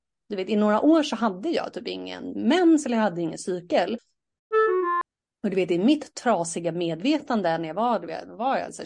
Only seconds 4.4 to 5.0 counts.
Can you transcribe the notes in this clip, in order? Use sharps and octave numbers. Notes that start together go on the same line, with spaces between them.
A4
F#4
F4